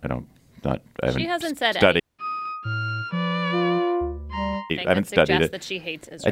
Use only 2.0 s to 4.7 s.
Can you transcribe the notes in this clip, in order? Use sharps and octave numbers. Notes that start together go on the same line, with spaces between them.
D#6
A2 F6
F3 B4 D5
F4
D2
G3 A#5 C6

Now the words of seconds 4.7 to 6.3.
anything I haven't that studied it. that she hates I, Israel.